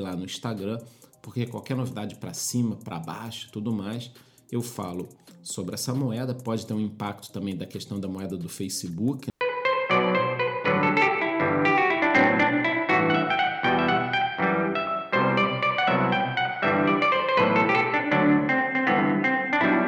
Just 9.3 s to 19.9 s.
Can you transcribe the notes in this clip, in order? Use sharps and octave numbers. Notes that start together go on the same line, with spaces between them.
B4
C5
B1 B2 F#3 D5
C5
B4
A1 G2 D3 F#3 B4
A4
A4
G4
E4
G1 G2 E3 G3
G4
F#4
E4
D4
B1 A2 F#3 C4
D4
E4
A1 G2 E3 F#4
F#5
E5
G5
F#5
E2 B2 G3 G5
E5
F#5
G5
F#2 E3 G3
E5
C2 B2 G3 C5
D5
D5
F#5
C2 B2 F#3 E5
G5
F#5
G1 G2 E3 G3 E5
D5
D5
C5
C5
B1 A2 E3 B4
A4
G4
A4
D4
D2 D3 F#3 D4
C4
C4
G1 G2 E3 B3
C4
D4
B1 B2 G3 E4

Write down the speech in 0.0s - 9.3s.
lá no Instagram, porque qualquer novidade para cima, para baixo, tudo mais, eu falo sobre essa moeda. Pode ter um impacto também da questão da moeda do Facebook,